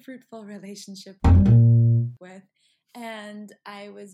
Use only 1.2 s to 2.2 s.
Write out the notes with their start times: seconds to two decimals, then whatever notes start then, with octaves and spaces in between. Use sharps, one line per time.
1.24 F2
1.35 G3
1.45 A#2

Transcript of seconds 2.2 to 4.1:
with and i was